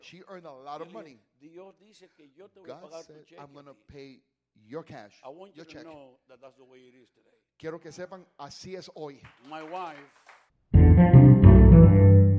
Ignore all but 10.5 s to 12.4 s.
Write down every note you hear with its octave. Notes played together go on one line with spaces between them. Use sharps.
G#1 E2 D3
F3
C3 G3 D4
B1 F#2 A2 A3
E3
G2